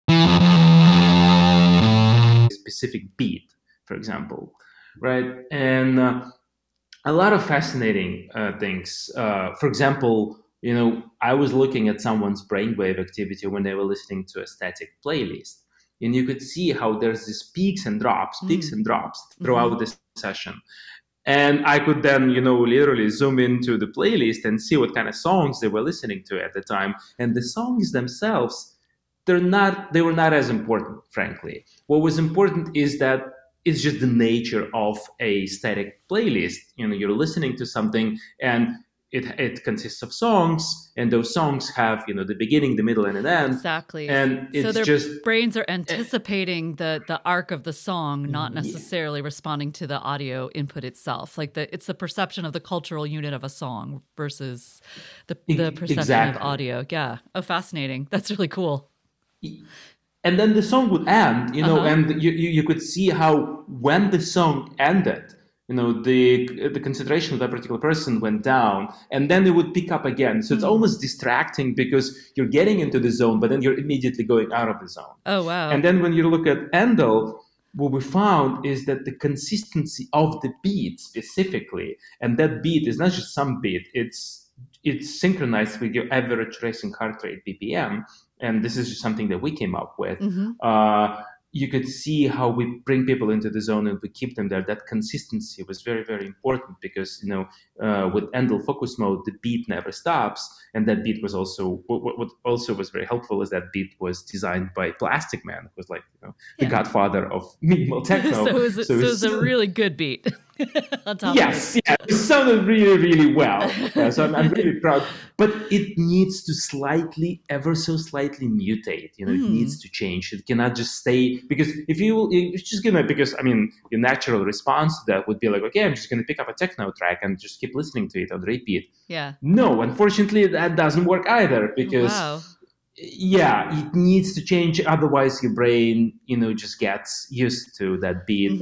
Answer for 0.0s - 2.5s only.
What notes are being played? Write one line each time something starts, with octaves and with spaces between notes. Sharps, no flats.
E3
F2
F2
E2
F2
A2
A#2